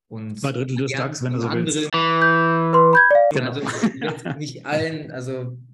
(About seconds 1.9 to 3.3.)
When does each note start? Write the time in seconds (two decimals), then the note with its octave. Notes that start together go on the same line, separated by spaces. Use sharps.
1.94 E3
2.22 G6
2.73 B4 C6
2.93 B5 G6 G#6
3.11 D5 F5